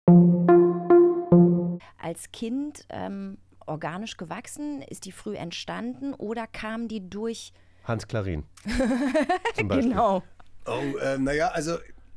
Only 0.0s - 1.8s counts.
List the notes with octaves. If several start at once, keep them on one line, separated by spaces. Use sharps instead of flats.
F3
F4
F4
F3